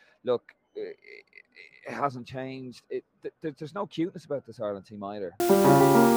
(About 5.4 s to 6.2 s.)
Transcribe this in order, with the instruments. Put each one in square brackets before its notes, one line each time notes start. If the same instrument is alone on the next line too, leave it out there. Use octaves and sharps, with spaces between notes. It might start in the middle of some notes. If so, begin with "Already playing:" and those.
Already playing: [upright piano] F4
[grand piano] G3
[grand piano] C#3 [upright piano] F4
[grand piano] C#3 [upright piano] G4
[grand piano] A#3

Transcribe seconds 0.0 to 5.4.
Look, it, it hasn't changed. It there's no cuteness about this Ireland team either.